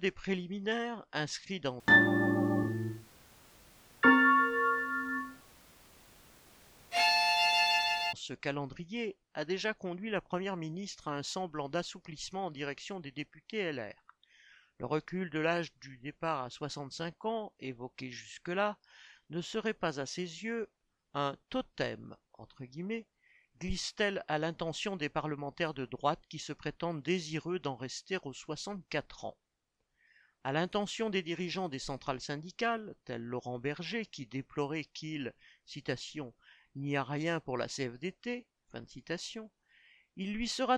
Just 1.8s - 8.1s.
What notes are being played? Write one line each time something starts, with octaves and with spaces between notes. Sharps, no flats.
A2 G3 C#4 D4 F4 A6
C4 A#4 C#6 F6 A6
F5 A5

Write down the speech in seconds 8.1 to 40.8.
ce calendrier, a déjà conduit la Première ministre à un semblant d'assouplissement en direction des députés LR. Le recul de l'âge du départ à 65 ans, évoqué jusque-là, ne serait pas à ses yeux un totem, entre guillemets, glisse-t-elle à l'intention des parlementaires de droite qui se prétendent désireux d'en rester aux 64 ans. À l'intention des dirigeants des centrales syndicales, tel Laurent Berger qui déplorait qu'il, n'y a rien pour la CFDT, fin de citation, il lui sera